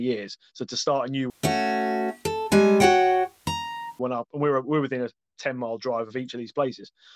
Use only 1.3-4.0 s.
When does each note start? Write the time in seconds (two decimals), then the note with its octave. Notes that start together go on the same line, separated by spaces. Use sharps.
1.43 A3 C#4 F#4
2.25 A4
2.52 G3 G#3 G#5
2.80 F#4 A#4 C#5 F#5 G5
3.47 A#5